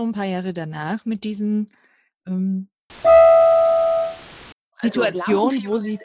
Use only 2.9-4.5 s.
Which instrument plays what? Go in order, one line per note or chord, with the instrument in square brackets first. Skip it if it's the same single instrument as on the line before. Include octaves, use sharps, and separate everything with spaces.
[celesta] E5 F#5 D#6 E6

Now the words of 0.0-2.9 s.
ein paar Jahre danach, mit diesen ähm,